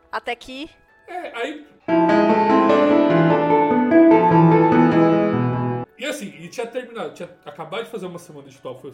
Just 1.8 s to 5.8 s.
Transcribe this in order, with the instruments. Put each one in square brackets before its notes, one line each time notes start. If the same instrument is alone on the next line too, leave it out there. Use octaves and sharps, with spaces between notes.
[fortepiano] F3 [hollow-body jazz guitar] E4
[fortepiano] G#3 [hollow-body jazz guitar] E4
[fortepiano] A3 [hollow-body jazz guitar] A4
[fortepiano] C4 [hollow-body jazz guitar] E4
[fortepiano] D4 [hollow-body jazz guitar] A4
[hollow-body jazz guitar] B3 [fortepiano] E4
[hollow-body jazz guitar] E3 [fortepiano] F4
[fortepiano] D4 [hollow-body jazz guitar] A4
[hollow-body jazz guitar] A4
B3
E4
[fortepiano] F3 [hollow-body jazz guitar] A4
[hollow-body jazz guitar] E3 [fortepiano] F3
[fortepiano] E3 [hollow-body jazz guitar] A4
[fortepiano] E3 [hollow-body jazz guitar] B3
[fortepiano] E3 [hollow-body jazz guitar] G#3
[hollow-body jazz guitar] G#3
B2
B2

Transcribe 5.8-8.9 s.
E assim, e tinha terminado, tinha acabado de fazer uma semana de ritual, foi o